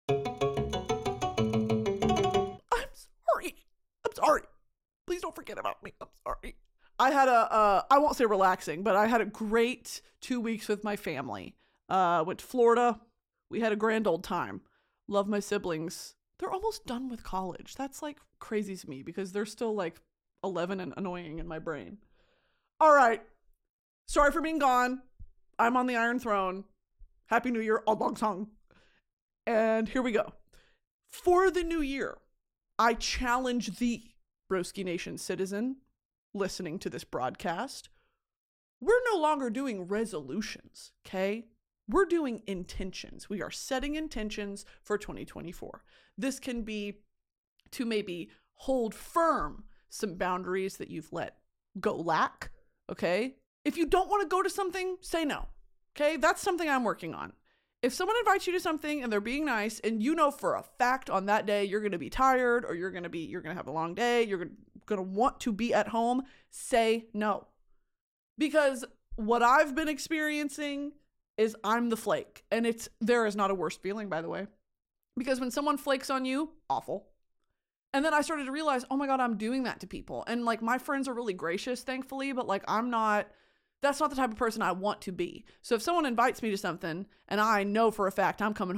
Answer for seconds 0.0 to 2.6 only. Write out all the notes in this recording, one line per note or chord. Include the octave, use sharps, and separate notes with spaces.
C#3
B3
C#3 C#5
C#2
F#3 B4
B3 A4
B3 G4
D4 F#4
A2 E4
A2
A2
G3
D2 G4
F#4
G3 E4
F#4
G3 F#4